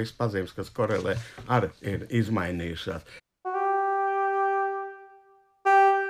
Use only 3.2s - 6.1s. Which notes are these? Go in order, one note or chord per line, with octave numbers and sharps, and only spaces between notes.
F#4
G4
G4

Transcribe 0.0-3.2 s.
viss pazīmes, kas korelē, arī ir izmainījušās.